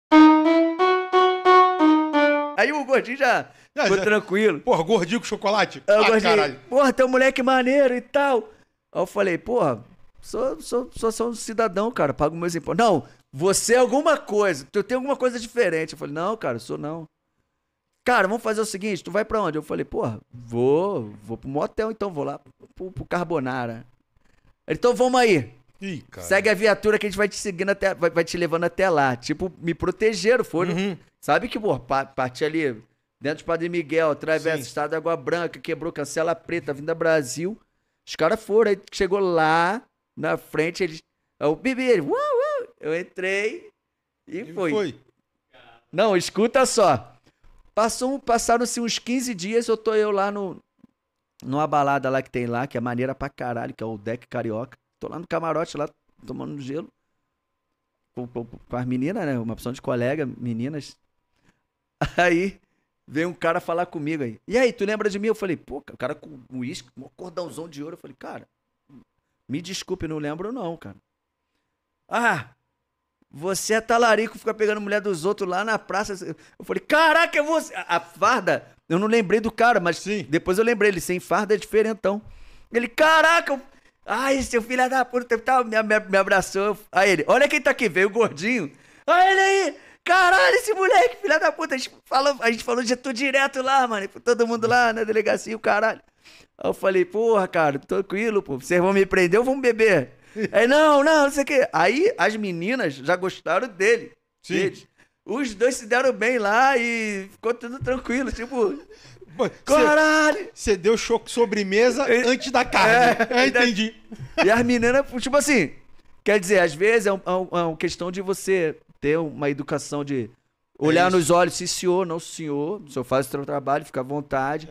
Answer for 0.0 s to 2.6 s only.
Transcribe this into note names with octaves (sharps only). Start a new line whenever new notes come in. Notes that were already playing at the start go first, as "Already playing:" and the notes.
D#4
E4
F#4
F#4
F#4
D#4
D4